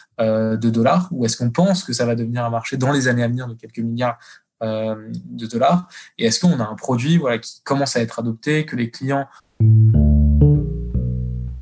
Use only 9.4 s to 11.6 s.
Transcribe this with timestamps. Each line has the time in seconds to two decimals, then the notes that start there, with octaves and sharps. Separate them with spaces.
9.60 A2
9.94 D2
10.41 D3
10.56 A#1
10.95 B1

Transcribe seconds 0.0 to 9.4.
euh, de dollars, ou est-ce qu'on pense que ça va devenir un marché dans les années à venir de quelques milliards de dollars? Et est-ce qu'on a un produit voilà, qui commence à être adopté, que les clients